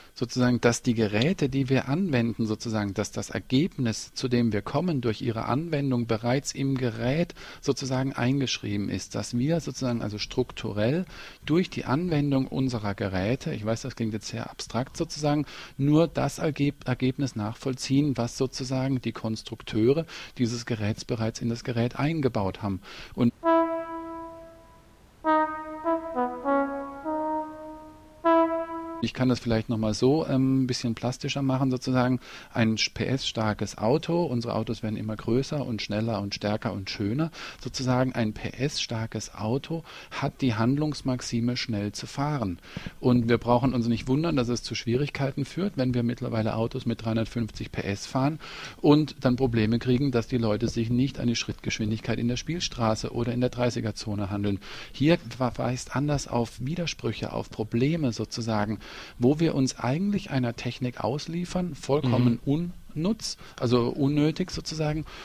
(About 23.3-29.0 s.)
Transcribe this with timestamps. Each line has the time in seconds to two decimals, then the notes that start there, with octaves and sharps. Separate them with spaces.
23.45 E4
25.26 D#4
25.85 E4
26.16 B3
26.45 C#4
27.05 D#4
28.25 E4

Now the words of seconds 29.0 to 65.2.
ich kann das vielleicht nochmal so ähm, ein bisschen plastischer machen, sozusagen ein PS-starkes Auto, unsere Autos werden immer größer und schneller und stärker und schöner. Sozusagen ein PS-starkes Auto hat die Handlungsmaxime, schnell zu fahren. Und wir brauchen uns nicht wundern, dass es zu Schwierigkeiten führt, wenn wir mittlerweile Autos mit 350 PS fahren und dann Probleme kriegen, dass die Leute sich nicht an die Schrittgeschwindigkeit in der Spielstraße oder in der 30er-Zone handeln. Hier verweist anders auf Widersprüche, auf Probleme sozusagen, wo wir uns eigentlich einer Technik ausliefern, vollkommen mhm. Unnutz, also unnötig sozusagen,